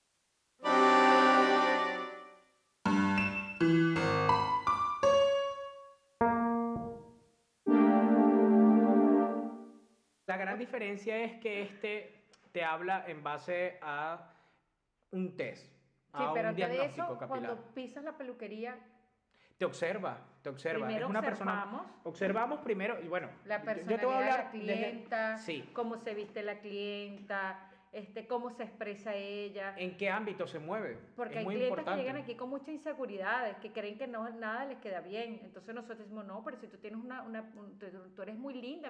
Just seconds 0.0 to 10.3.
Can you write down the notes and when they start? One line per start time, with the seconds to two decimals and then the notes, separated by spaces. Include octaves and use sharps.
0.65 F#3 C4 D4 D#4 G4 D5 B5
2.86 G2
3.18 E7
3.61 E3
3.96 G#1
4.29 B5
4.67 D6
5.03 C#5
6.21 A#3
7.66 A3 A#3 D4 G4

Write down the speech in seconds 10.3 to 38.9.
la gran diferencia es que este te habla en base a un test, Sí, a pero un antes de diagnóstico eso, capilar. cuando pisas la peluquería, Te observa, te observa. Primero es una observamos. persona. Observamos primero, y bueno, la personalidad yo te voy a hablar de la clienta, desde- sí. cómo se viste la clienta, este, cómo se expresa ella. ¿En qué ámbito se mueve? Porque es hay muy clientes importante. que llegan aquí con muchas inseguridades, que creen que no, nada les queda bien. Entonces nosotros decimos, no, pero si tú tienes una, una un- tú, eres muy linda,